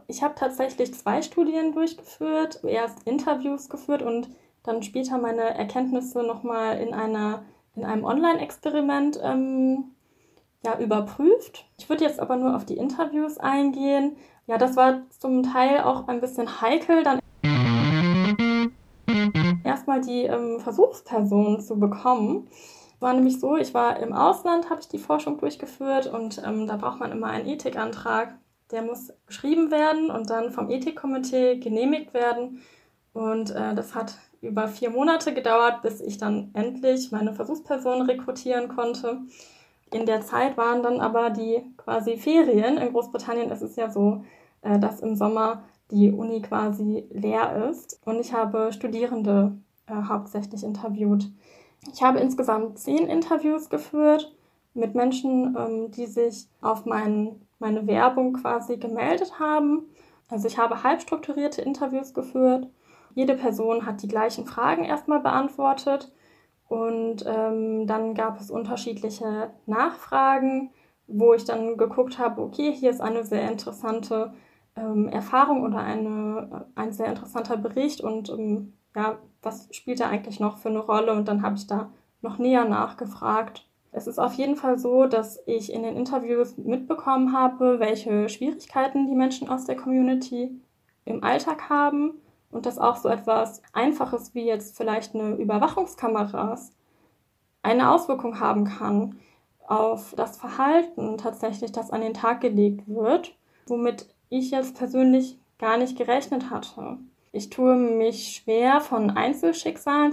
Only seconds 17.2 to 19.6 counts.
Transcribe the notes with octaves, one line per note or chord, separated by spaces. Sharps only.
D3
B2
A#2
D3
D#3
F3
F#3
G#3
A#3
A#3
G#3
D#3
F3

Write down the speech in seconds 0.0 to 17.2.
ich habe tatsächlich zwei Studien durchgeführt, erst Interviews geführt und dann später meine Erkenntnisse nochmal in einer in einem Online-Experiment ähm, ja, überprüft. Ich würde jetzt aber nur auf die Interviews eingehen. Ja, das war zum Teil auch ein bisschen heikel, dann